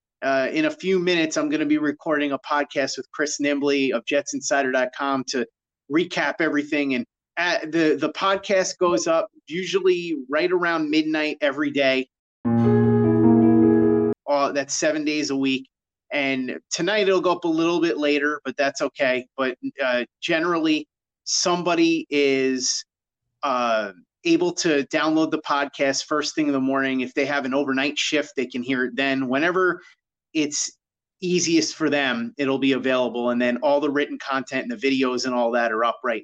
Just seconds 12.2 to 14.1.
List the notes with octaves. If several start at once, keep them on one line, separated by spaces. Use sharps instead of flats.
A#2
G#4
G#4
E4
A#3
E4
G#4
G#4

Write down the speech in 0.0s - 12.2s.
uh, in a few minutes. I'm going to be recording a podcast with Chris Nimbley of JetsInsider.com to recap everything. And the the podcast goes up usually right around midnight every day.